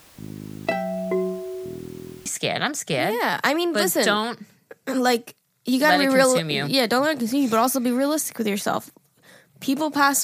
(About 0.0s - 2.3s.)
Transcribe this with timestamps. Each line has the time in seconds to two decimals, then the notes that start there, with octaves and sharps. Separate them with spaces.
0.17 G#1
0.69 F#3 E5 G5
1.11 F#4
1.63 E1